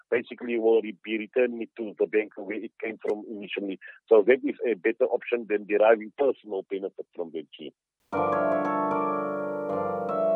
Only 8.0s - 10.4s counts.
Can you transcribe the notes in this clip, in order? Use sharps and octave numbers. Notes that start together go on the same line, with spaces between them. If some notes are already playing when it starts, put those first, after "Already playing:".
G2 D3 F3 A#4 D5
C#5 E5
C#5 E5
A4 C#5
A#4 D5
G2 F3 D5 F5
C#5 E5